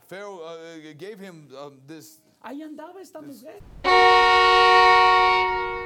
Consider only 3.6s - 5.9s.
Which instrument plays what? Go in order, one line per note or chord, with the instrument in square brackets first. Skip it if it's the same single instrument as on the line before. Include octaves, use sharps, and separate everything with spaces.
[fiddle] F#4 A#4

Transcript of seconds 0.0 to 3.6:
Pharaoh uh, gave him um, this, Ahí andaba esta this mujer.